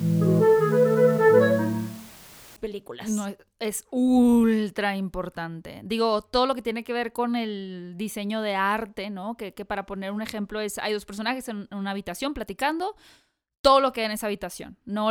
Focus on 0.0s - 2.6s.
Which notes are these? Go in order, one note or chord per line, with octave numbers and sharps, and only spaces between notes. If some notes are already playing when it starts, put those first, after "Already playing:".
Already playing: A2 E3 G#3
G#4
F#4
A4
D#3 A3 G#4
B4
A4
B4
A4
A4
A2 F#3 A3 B4
C#5
D#4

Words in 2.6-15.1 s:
películas? No, es ultra importante. Digo, todo lo que tiene que ver con el diseño de arte, ¿no? Que, que para poner un ejemplo es, hay dos personajes en una habitación platicando, todo lo que hay en esa habitación, ¿no?